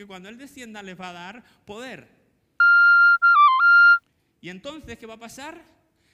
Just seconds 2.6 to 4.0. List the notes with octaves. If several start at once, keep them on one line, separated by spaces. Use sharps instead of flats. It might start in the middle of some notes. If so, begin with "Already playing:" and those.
Already playing: F6
F6
D6
C6
F6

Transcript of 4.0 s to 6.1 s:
Y entonces, ¿qué va a pasar?